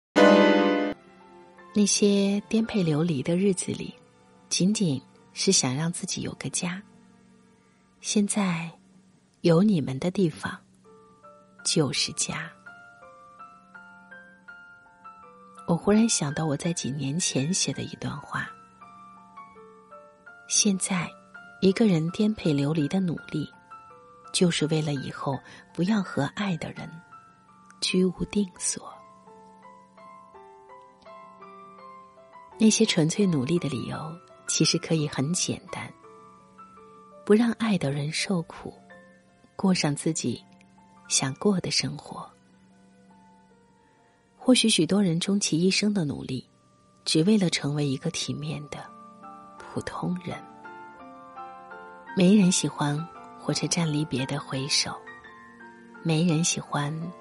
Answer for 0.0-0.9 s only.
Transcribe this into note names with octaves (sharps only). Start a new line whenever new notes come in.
G3 G#3 D4 D#4 F4 B4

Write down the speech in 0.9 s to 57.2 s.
：“那些颠沛流离的日子里，仅仅是想让自己有个家。现在，有你们的地方。”就是家。我忽然想到我在几年前写的一段话：现在，一个人颠沛流离的努力，就是为了以后不要和爱的人居无定所。那些纯粹努力的理由，其实可以很简单：不让爱的人受苦，过上自己。想过的生活，或许许多人终其一生的努力，只为了成为一个体面的普通人。没人喜欢火车站离别的挥手，没人喜欢